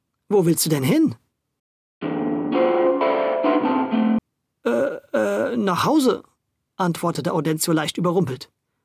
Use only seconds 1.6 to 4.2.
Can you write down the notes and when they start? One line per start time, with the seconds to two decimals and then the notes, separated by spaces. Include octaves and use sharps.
2.02 F#2 D3 E3
2.52 C#4 F4 F#4 C5
3.01 A4 C5 D5 E5 F5 B5
3.44 D4 D#4 F#4 B4 E5 C6
3.61 B1 F#2 C4 A5
3.92 A3 C4